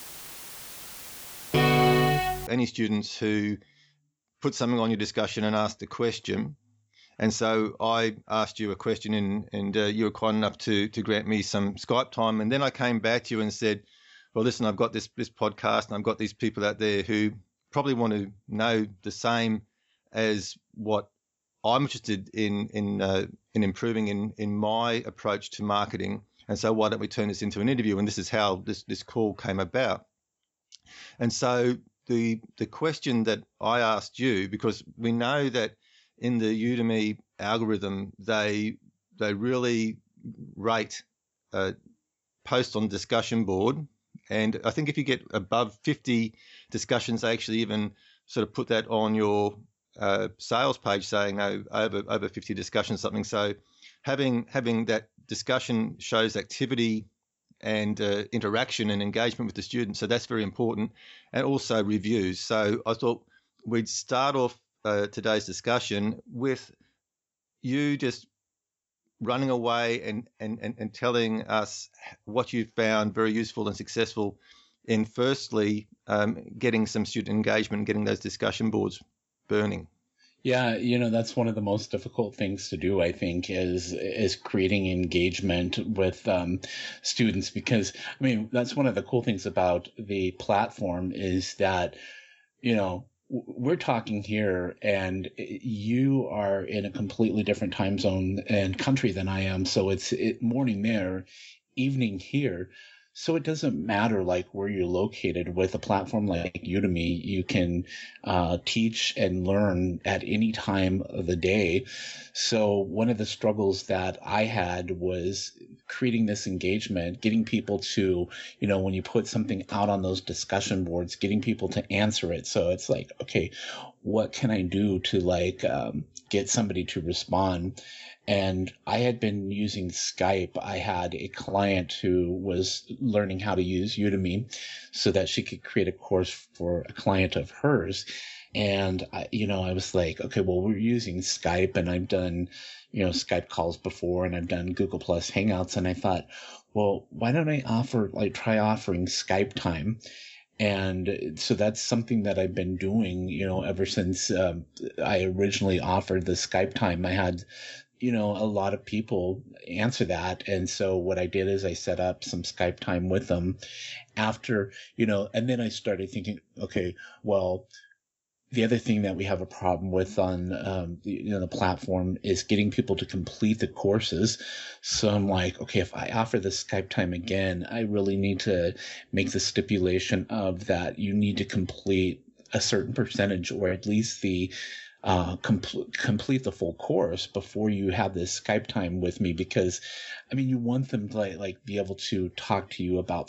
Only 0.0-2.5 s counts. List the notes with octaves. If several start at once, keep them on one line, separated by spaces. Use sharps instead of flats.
F#1 B2 D3 F#4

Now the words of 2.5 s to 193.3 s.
any students who put something on your discussion and asked a question. And so I asked you a question, and, and uh, you were kind enough to, to grant me some Skype time. And then I came back to you and said, Well, listen, I've got this, this podcast, and I've got these people out there who probably want to know the same as what I'm interested in in uh, in improving in in my approach to marketing. And so why don't we turn this into an interview? And this is how this this call came about. And so the the question that I asked you, because we know that in the Udemy algorithm, they they really rate a post on discussion board, and I think if you get above 50 discussions, they actually even sort of put that on your uh, sales page saying oh, over over 50 discussions something. So having having that discussion shows activity and uh, interaction and engagement with the students. So that's very important. And also reviews. So I thought we'd start off uh, today's discussion with you just running away and, and, and, and telling us what you found very useful and successful in firstly um, getting some student engagement, getting those discussion boards burning. Yeah, you know, that's one of the most difficult things to do, I think, is is creating engagement with um, students because I mean, that's one of the cool things about the platform is that, you know, we're talking here and you are in a completely different time zone and country than I am. So it's it, morning there, evening here. So it doesn't matter like where you're located with a platform like Udemy, you can uh, teach and learn at any time of the day. So one of the struggles that I had was creating this engagement, getting people to, you know, when you put something out on those discussion boards, getting people to answer it. So it's like, okay, what can I do to like um, get somebody to respond? And I had been using Skype. I had a client who was learning how to use Udemy so that she could create a course for a client of hers. And I, you know, I was like, okay, well, we're using Skype and I've done, you know, Skype calls before and I've done Google Plus Hangouts. And I thought, well, why don't I offer, like, try offering Skype time? And so that's something that I've been doing, you know, ever since um, I originally offered the Skype time. I had you know, a lot of people answer that. And so what I did is I set up some Skype time with them after, you know, and then I started thinking, okay, well, the other thing that we have a problem with on um, the, you know, the platform is getting people to complete the courses. So I'm like, okay, if I offer the Skype time again, I really need to make the stipulation of that you need to complete a certain percentage or at least the uh, complete complete the full course before you have this Skype time with me because, I mean, you want them to like, like be able to talk to you about